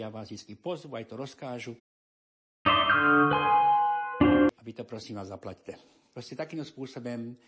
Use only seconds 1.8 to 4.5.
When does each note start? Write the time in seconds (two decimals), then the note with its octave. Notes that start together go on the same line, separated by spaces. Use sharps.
2.66 D#4 D5 E5 C6
2.90 D3 C#6 D#6 F6 G6
3.31 B4 G#5 C6
4.21 D4 F4 F#4 C5